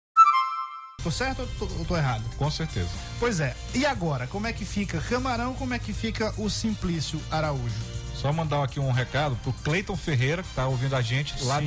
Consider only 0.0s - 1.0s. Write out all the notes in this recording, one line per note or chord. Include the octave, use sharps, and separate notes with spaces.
E6
D6
C6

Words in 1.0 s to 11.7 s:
Tô certo ou tô, ou tô errado? Com certeza. Pois é. E agora, como é que fica Camarão, como é que fica o Simplício Araújo? Só mandar aqui um recado pro Cleiton Ferreira, que tá ouvindo a gente lá de